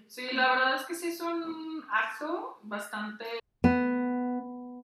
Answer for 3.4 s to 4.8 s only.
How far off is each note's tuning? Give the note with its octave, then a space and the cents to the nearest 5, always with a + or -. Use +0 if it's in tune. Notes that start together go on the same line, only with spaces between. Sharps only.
B3 +5